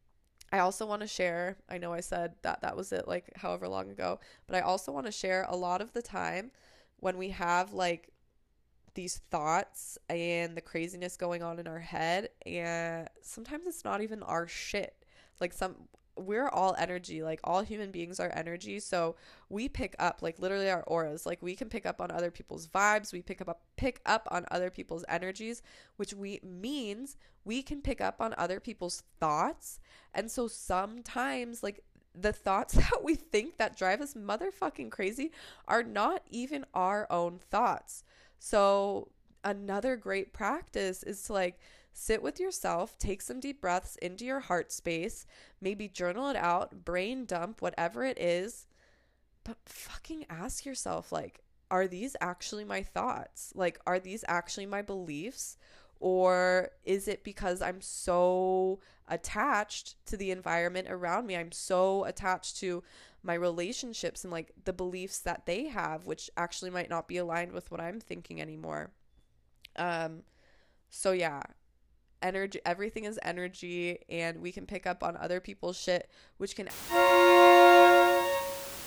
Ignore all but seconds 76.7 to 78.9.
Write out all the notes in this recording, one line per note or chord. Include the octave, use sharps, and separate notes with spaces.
F4 C#5 A#5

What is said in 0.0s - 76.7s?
I also want to share, I know I said that that was it like however long ago, but I also want to share a lot of the time when we have like these thoughts and the craziness going on in our head and sometimes it's not even our shit. Like some we're all energy like all human beings are energy so we pick up like literally our auras. Like we can pick up on other people's vibes we pick up pick up on other people's energies which we means we can pick up on other people's thoughts. And so sometimes like the thoughts that we think that drive us motherfucking crazy are not even our own thoughts. So another great practice is to like sit with yourself, take some deep breaths into your heart space, maybe journal it out, brain dump, whatever it is. But fucking ask yourself, like, are these actually my thoughts? Like, are these actually my beliefs? Or is it because I'm so attached to the environment around me? I'm so attached to my relationships and like the beliefs that they have, which actually might not be aligned with what I'm thinking anymore. Um, so yeah, energy everything is energy and we can pick up on other people's shit which can